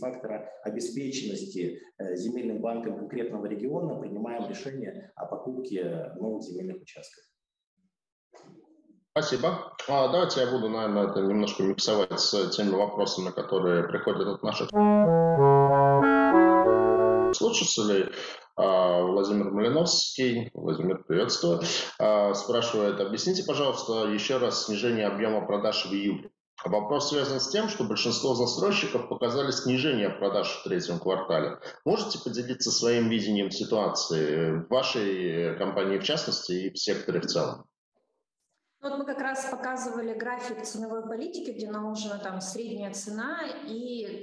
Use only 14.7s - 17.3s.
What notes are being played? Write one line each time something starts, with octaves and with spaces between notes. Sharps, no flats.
G#3
E3
C#3
C#3
A3 C#4
F#3 E4
A2 F#4
A2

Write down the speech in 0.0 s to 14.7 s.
фактора обеспеченности э, земельным банком конкретного региона, принимаем решение о покупке новых земельных участков. Спасибо. А, давайте я буду, наверное, это немножко миксовать с теми вопросами, которые приходят от наших